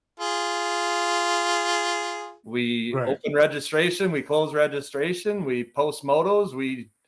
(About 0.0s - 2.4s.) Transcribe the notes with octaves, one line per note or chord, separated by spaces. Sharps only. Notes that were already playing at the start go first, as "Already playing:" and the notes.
F4 G#4